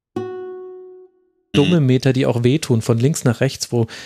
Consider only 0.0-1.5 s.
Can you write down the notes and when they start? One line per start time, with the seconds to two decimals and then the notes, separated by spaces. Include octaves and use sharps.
0.16 F#4